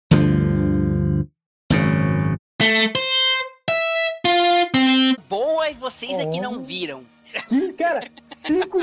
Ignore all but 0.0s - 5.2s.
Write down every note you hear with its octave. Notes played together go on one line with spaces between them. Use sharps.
D2 G2 D3 F3
G#1 F#2 C#3
A3
C5
E5
F4
C4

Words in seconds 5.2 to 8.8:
boa e vocês aqui não viram. Que, cara, cinco